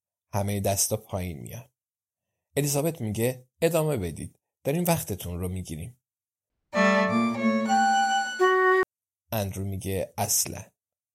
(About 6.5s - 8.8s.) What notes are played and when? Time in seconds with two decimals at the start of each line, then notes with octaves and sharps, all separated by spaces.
6.73 G3 A3 D5
7.09 A#2 D6
7.39 A3 C#5
7.68 G5 F#6
8.39 F#4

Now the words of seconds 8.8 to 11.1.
اندرو میگه اصلا.